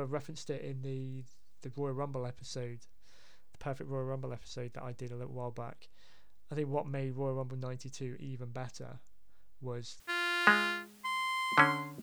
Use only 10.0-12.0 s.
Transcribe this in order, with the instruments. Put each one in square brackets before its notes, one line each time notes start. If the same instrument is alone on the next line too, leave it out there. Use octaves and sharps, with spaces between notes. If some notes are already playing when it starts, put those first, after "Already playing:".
[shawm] F4
[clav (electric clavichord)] G#3
[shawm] C6
[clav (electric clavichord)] D3 C#4